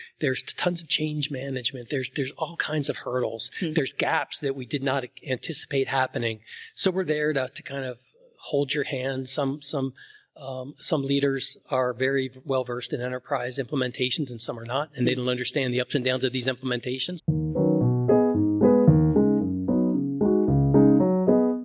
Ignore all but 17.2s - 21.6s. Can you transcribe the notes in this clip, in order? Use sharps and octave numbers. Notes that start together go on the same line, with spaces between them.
D#2
D#3 F#3 C#4 B4
B2
B3 G#4 D#5
G#2
G#3 B3 G#4 B4
D#2
C#3 G#3 D#4
F#2
F#3 B3 D#4 F#4
C#3
G#3 D#4 F#4
C#2
C#3 G#3 D#4
F#3
B3 G#4 D#5